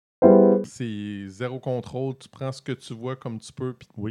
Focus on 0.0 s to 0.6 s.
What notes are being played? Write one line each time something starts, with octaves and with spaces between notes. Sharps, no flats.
G3 B3 E4 G#4 C5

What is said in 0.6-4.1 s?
C'est zéro contrôle. Tu prends ce que tu vois comme tu peux, puis Oui.